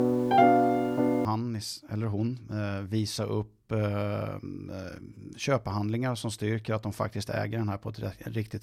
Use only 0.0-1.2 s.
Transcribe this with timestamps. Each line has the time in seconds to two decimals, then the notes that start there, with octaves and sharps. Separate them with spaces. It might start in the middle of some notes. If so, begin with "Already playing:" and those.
Already playing: B2 B3 D4
0.31 G5
0.37 B2 B3 D4 F5
0.97 B2 B3 D4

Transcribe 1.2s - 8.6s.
han eller hon visa upp eh, eh, köpehandlingar som styrker att de faktiskt äger den här på ett riktigt